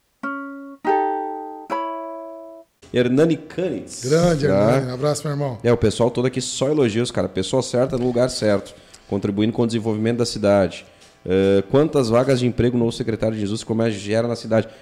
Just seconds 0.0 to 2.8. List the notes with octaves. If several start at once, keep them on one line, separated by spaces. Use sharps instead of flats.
C#4
D#4 G4 A4
E4 C#5 B5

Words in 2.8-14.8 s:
Hernani Canitz. Grande, Tá? Hernani. Um abraço, meu irmão. É, o pessoal todo aqui só elogios, cara. Pessoa certa no lugar certo, contribuindo com o desenvolvimento da cidade. Eh, quantas vagas de emprego novo secretário de Jesus Comércio gera na cidade?